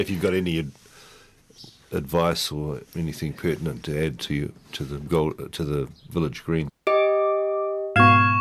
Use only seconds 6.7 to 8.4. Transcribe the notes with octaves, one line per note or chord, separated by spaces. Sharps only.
G4 D#5 D6
G#2 B2 B3 F5 C#6 G#6 E7